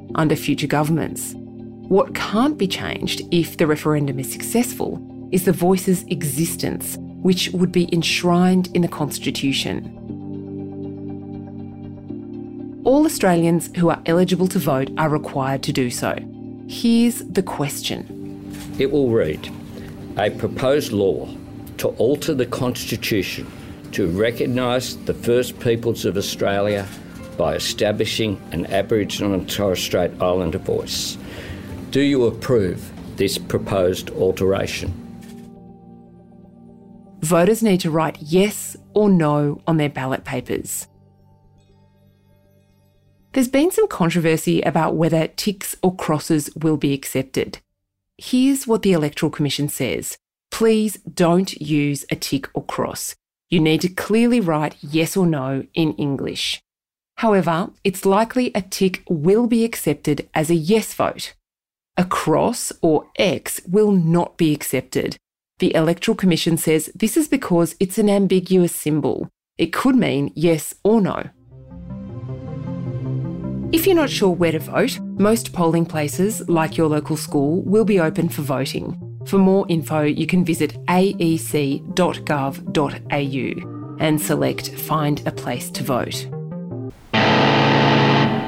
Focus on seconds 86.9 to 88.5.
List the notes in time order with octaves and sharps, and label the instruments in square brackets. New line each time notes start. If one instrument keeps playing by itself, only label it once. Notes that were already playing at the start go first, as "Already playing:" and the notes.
[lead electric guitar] C#2 A2